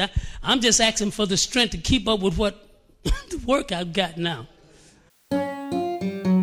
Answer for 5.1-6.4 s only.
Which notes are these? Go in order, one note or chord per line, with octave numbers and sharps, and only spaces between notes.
C#4
F4
G3
F#3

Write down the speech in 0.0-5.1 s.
I, am just asking for the strength to keep up with what the work I've got now.